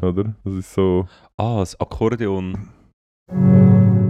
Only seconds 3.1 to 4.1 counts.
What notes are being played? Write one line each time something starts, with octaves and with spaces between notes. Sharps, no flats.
G1 A2 C#3 F#3